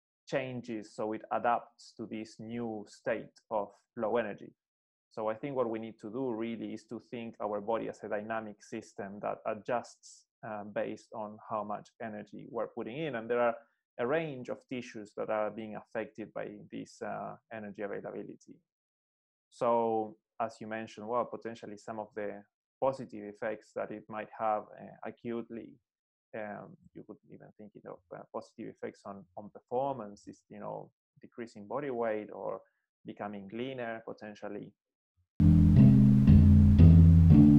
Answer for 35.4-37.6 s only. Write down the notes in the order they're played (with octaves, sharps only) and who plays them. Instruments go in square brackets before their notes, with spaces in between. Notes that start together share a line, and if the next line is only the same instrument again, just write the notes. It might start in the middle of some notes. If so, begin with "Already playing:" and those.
Already playing: [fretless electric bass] F2 E3 G#3 D4
C3 G#3 C4
F2 D3 G#3
F2 E3 B3
D3 A3 D4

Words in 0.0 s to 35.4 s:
changes so it adapts to this new state of low energy. So i think what we need to do really is to think our body as a dynamic system that adjusts uh, based on how much energy we're putting in and there are a range of tissues that are being affected by this uh, energy availability so as you mentioned well potentially some of the positive effects that it might have uh, acutely. Um, you could even think it of uh, positive effects on, on performance, is you know decreasing body weight or becoming leaner potentially.